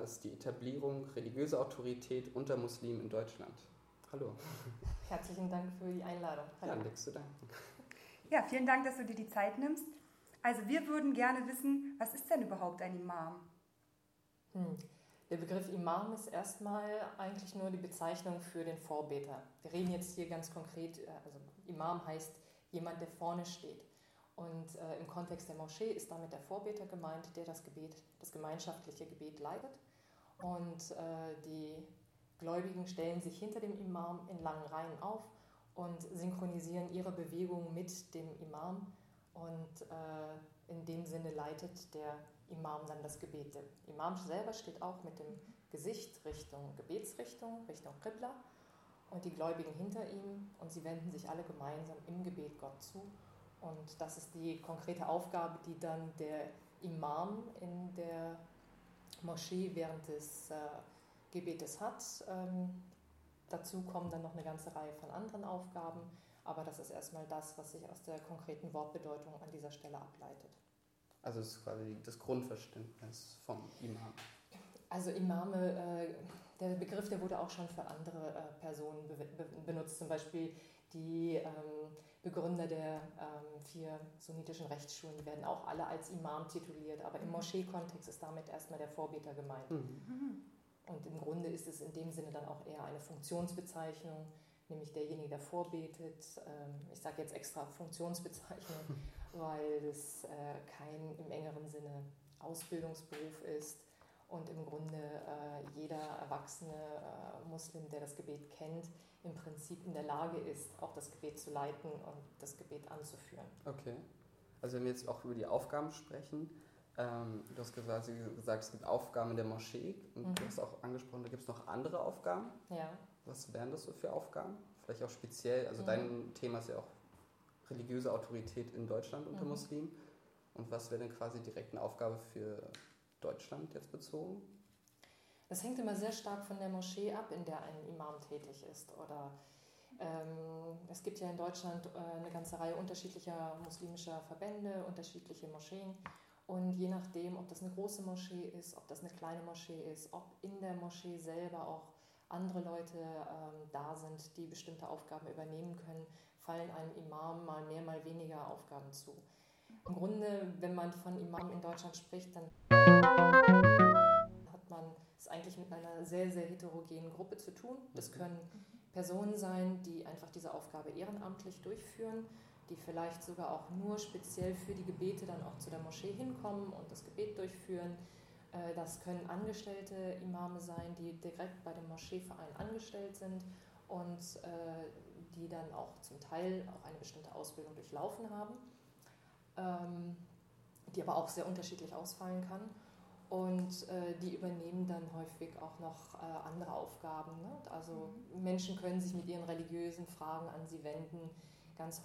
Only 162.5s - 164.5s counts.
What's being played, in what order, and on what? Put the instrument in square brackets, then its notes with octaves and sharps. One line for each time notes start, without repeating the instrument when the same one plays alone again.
[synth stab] A#2 [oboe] C#5
[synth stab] F3
[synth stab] C4 [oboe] B4
[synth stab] F3
[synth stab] C4 [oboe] C5
[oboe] A#4
[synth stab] F#3 [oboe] B4
[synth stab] A2 [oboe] C#5
[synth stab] F#3 [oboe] D#5
[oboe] E5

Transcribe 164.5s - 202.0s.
hat man es eigentlich mit einer sehr, sehr heterogenen Gruppe zu tun. Das mhm. können Personen sein, die einfach diese Aufgabe ehrenamtlich durchführen, die vielleicht sogar auch nur speziell für die Gebete dann auch zu der Moschee hinkommen und das Gebet durchführen. Äh, das können angestellte Imame sein, die direkt bei dem Moscheeverein angestellt sind und äh, die dann auch zum Teil auch eine bestimmte Ausbildung durchlaufen haben. Die aber auch sehr unterschiedlich ausfallen kann. Und äh, die übernehmen dann häufig auch noch äh, andere Aufgaben. Ne? Also mhm. Menschen können sich mit ihren religiösen Fragen an sie wenden. Ganz